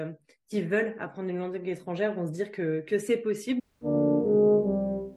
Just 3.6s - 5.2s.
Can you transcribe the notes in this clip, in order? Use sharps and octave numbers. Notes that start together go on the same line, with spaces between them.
D2 D3 F3 A#3 D4
D2 C3 D#3 G#3
C2 C3 F3 G3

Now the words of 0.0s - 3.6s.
qui veulent apprendre une langue étrangère, vont se dire que, que c'est possible.